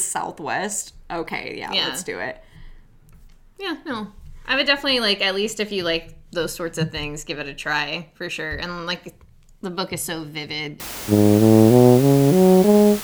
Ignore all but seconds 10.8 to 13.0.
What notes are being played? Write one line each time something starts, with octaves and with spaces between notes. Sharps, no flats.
G#2
A2
B2
C#3
F#3
G#3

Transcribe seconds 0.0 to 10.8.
Southwest. Okay, yeah, Yeah. let's do it. Yeah, no. I would definitely like at least if you like those sorts of things, give it a try for sure. And like the book is so vivid,